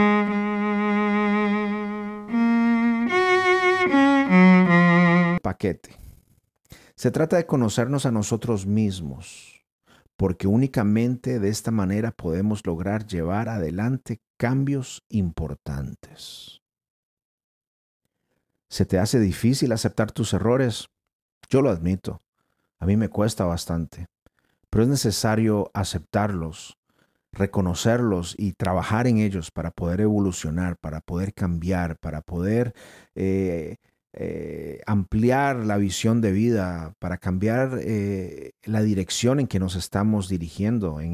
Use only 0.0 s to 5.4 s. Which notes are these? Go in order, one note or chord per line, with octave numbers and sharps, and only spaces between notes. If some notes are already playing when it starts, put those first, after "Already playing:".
Already playing: G#3
G#3
A#3
F#4
C#4
F#3
F3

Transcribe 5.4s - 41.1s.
paquete. Se trata de conocernos a nosotros mismos, porque únicamente de esta manera podemos lograr llevar adelante cambios importantes. ¿Se te hace difícil aceptar tus errores? Yo lo admito. A mí me cuesta bastante. Pero es necesario aceptarlos, reconocerlos y trabajar en ellos para poder evolucionar, para poder cambiar, para poder eh, eh, ampliar la visión de vida, para cambiar eh, la dirección en que nos estamos dirigiendo en